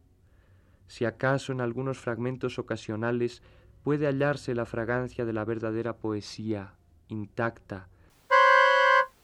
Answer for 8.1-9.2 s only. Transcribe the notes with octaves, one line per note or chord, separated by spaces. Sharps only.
C5 C#5 B5 C6 F#6 G6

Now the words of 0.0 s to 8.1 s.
Si acaso en algunos fragmentos ocasionales puede hallarse la fragancia de la verdadera poesía, intacta,